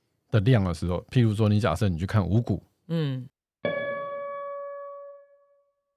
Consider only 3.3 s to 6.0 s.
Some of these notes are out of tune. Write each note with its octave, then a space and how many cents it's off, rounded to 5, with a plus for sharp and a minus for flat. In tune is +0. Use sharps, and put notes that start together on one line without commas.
C#5 +35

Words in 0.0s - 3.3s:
的量的时候，譬如说你假设你去看五股，嗯。